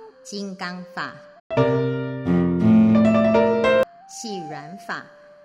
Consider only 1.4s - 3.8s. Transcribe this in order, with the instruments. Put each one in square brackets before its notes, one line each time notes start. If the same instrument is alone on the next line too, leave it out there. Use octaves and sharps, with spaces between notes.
[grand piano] E5
[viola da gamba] C3 [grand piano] A#4 D5
[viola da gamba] F2
A2
[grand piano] D5
E5
D5
E5
A#4 D5
C5 E5